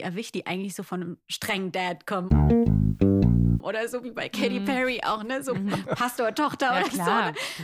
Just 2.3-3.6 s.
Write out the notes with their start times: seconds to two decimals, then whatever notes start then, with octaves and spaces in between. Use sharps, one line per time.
2.31 D2
2.50 A#3
2.66 G#1
3.01 G2
3.22 A#1